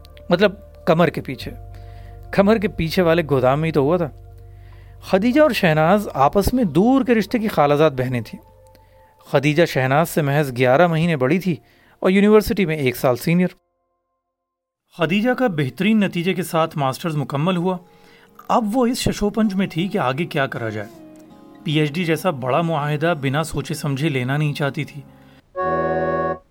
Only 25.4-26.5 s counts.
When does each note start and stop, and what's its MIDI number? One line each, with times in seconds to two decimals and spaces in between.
25.57 26.32 40
25.57 26.32 66
25.57 26.32 73